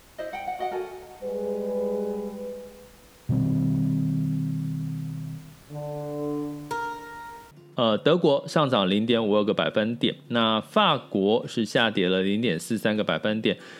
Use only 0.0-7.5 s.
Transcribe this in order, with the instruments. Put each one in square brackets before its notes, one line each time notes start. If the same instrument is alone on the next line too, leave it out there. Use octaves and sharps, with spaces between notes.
[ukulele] E4 C5 D#5
F#5 G5
F#5
F#4 D#5 F#5
F#4 A4 A#4 G#5
[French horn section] G3 G#3 G#4 B4
[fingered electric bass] B2 D#3 G3 C4
[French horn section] D3
[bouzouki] A#4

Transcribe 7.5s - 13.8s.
呃德国上涨零点五二个百分点，那法国是下跌了零点四三个百分点。